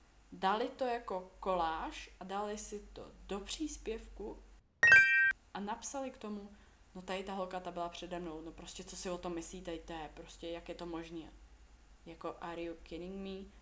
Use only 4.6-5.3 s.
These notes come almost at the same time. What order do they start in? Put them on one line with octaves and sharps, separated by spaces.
A#6 E7 G6 D7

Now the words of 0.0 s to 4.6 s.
dali to jako koláž a dali si to do příspěvku